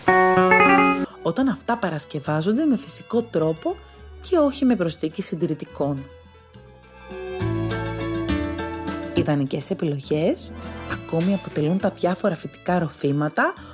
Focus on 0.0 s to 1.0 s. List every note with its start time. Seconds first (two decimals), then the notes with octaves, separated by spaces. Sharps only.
0.08 F#3 F#4
0.37 F#3
0.51 A4
0.60 G#4
0.66 C#4 G4
0.78 G#4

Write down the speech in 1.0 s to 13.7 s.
όταν αυτά παρασκευάζονται με φυσικό τρόπο και όχι με προσθήκη συντηρητικών. Ιδανικές επιλογές ακόμη αποτελούν τα διάφορα φυτικά ροφήματα